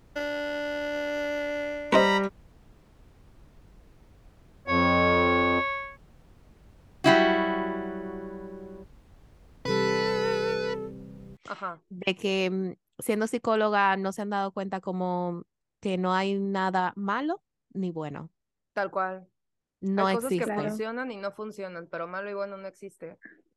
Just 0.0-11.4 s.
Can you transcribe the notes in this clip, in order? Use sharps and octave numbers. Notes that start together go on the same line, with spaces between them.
D4
G3 B4 C5 D#5 A#5 B5
F2 C#5
F#3 G3 E4 F#4
C3 E3 G3 A4 B4